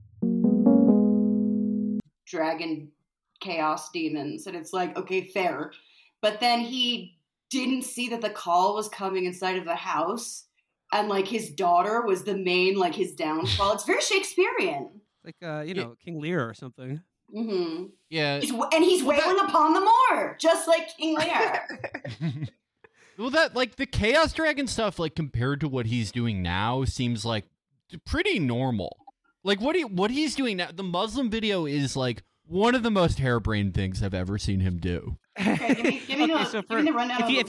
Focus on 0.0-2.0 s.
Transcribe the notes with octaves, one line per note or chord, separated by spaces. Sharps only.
F#3 A#3
G#3 B3
A#3 C#4
G#3 B3